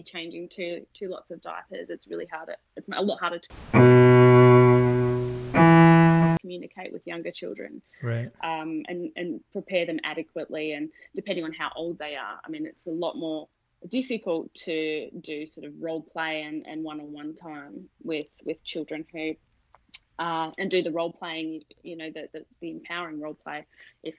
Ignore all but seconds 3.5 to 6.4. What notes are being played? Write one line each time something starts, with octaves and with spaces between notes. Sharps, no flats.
B2
E3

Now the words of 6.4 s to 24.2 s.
communicate with younger children, right? Um, and and prepare them adequately. And depending on how old they are, I mean it's a lot more difficult to do sort of role play and, and one-on-one time with with children who uh, and do the role playing, you know, the, the, the, empowering role play if